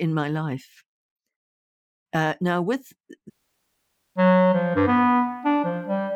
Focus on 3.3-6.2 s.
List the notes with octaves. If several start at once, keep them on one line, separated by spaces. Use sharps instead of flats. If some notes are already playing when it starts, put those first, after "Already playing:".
F#3
F3
G2
B3
D4
F3
G3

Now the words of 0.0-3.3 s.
in my life. Uh, now, with